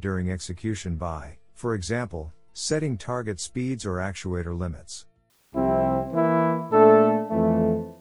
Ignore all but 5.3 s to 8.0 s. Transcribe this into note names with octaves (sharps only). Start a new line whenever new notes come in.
C2 C3 F3 C4 E4
E3 A#3 E4
A#2 A3 D4 A4
F2 E3 A3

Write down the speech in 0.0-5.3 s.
during execution by, for example, setting target speeds or actuator limits.